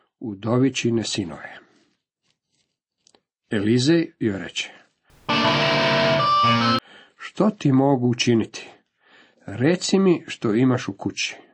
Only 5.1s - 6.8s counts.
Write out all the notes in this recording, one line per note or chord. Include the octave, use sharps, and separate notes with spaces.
A#2 A3 D4
C2 D3 A#3 E4
G3 D5
A#2
C4